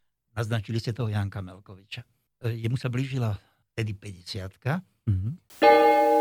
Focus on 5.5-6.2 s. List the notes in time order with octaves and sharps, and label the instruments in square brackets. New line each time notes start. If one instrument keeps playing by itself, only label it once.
[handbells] D#4 A#4 D5 G#5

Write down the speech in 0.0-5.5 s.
Naznačili ste toho Janka Melkoviča. E, Jemu sa blížila vtedy 50 Mhm.